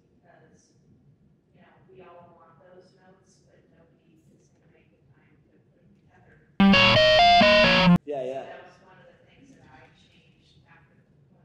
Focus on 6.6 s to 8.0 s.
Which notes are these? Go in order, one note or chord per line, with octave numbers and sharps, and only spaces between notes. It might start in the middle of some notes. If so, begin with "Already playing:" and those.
Already playing: G3
A#2 C#5
A#2 D#5
G3 F5
A#3 D#5
F3 C#5